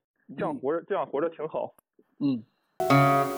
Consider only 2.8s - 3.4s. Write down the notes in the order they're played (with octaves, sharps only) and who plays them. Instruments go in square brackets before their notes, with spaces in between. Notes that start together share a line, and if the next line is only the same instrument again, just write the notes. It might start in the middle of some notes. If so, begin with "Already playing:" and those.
Already playing: [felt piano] F#4 E5 F#5
[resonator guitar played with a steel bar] C#3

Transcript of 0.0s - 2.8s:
这样活着这样活着挺好。嗯，